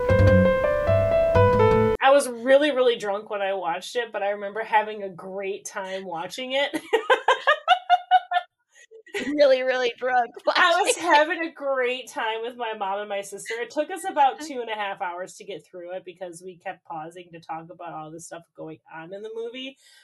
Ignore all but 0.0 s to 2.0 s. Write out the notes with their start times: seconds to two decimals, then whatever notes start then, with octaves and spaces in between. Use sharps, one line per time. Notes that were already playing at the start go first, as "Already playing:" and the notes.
Already playing: B4
0.09 G2 C5
0.19 G2
0.27 F#2 C5
0.45 C5
0.64 D5
0.87 G2 E5
1.11 E5
1.35 G2 B4
1.53 G#2
1.59 A4
1.71 A2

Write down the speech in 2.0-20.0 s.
I was really, really drunk when I watched it, but I remember having a great time watching it. really, really drunk. I was having a great time with my mom and my sister. It took us about two and a half hours to get through it because we kept pausing to talk about all the stuff going on in the movie.